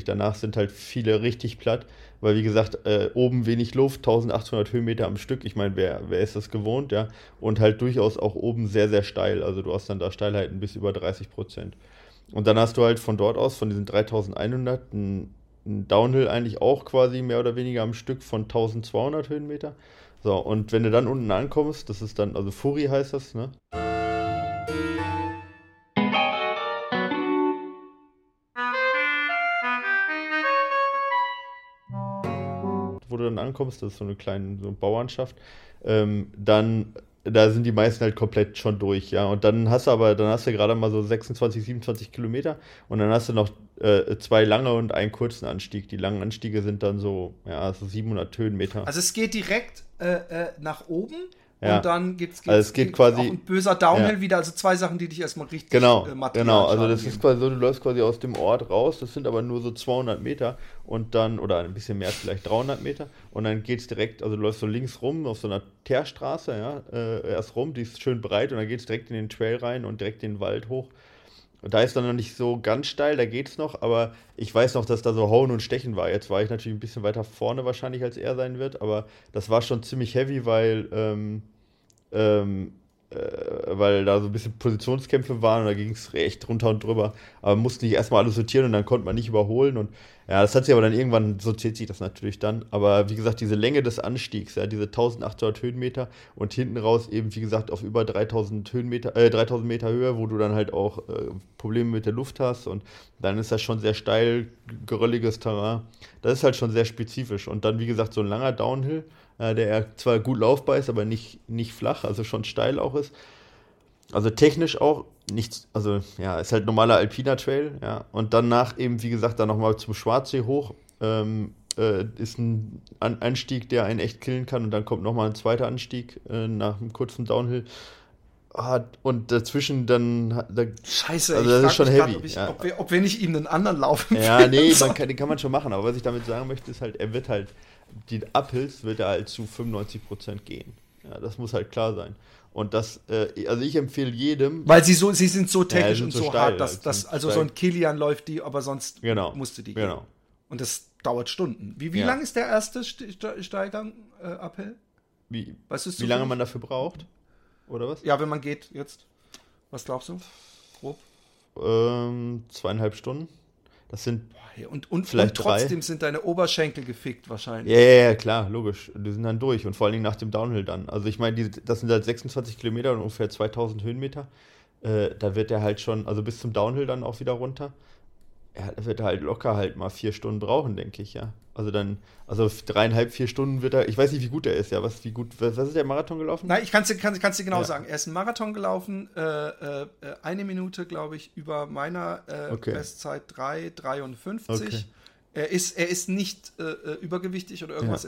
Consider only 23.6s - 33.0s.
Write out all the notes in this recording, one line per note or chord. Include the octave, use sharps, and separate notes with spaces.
D#2 A2 F3 A4 F5
F2 G#2 D#3
E2 E3 D#4 E4 A#4
F#2 E3 A5
G#3 B3
A4 C#5 D#5 G5 G#5
F#4 A4 D#5 G#5 E6
A#4 D5 D6
F#3 B3
D4 F#4
B3
C5
D4
F5
B3
G4
D#4
D#4
C#5
C#5
C#5
B5
B2 G3
G2 C#3 F#3 A#3 C#4
G3 B3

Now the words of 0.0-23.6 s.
Danach sind halt viele richtig platt, weil wie gesagt, äh, oben wenig Luft, 1800 Höhenmeter am Stück. Ich meine, wer, wer ist das gewohnt, ja? Und halt durchaus auch oben sehr, sehr steil. Also du hast dann da Steilheiten bis über 30 Prozent. Und dann hast du halt von dort aus, von diesen 3100, ein, ein Downhill eigentlich auch quasi mehr oder weniger am Stück von 1200 Höhenmeter. So, und wenn du dann unten ankommst, das ist dann, also Furi heißt das, ne?